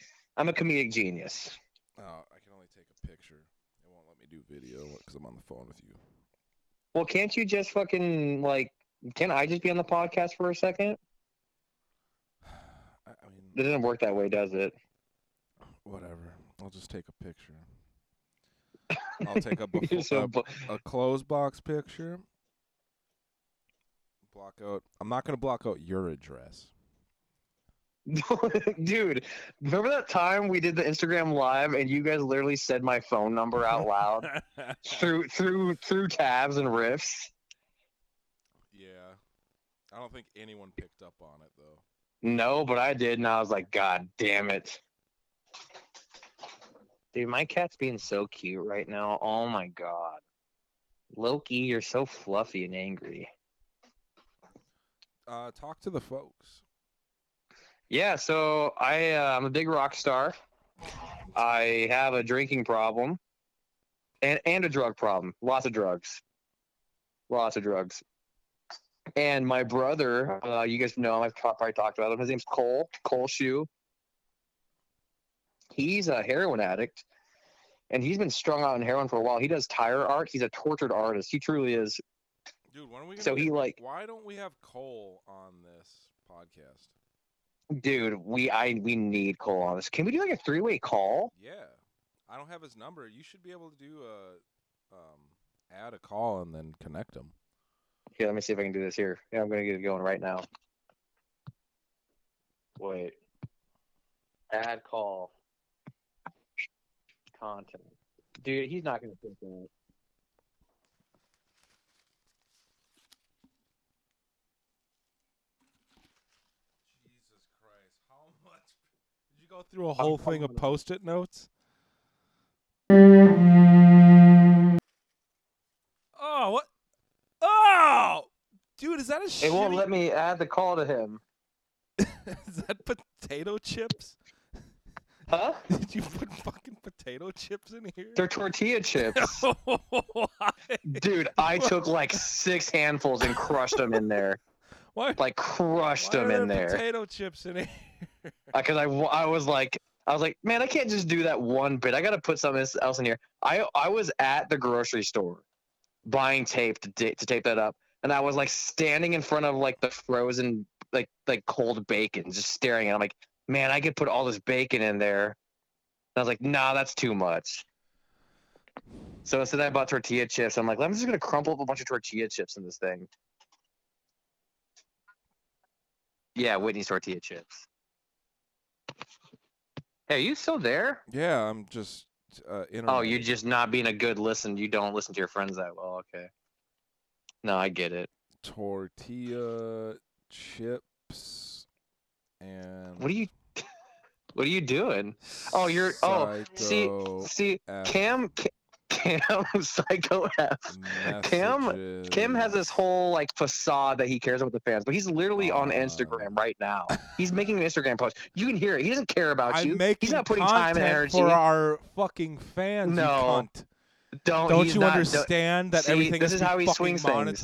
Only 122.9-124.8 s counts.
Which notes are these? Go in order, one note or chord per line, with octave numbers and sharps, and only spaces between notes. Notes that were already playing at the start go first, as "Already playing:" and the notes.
Already playing: G3
F3